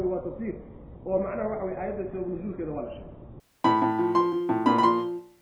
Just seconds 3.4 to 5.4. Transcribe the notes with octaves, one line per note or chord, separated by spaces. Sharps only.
A2 B5
A2
F3
F3 C6
F3
A2
A#2 B5
B5
F3 C6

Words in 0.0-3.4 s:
weye waa tafsiir oo macnaha waxa weye aayadda sabab nusuulkeeda waa la sheegay.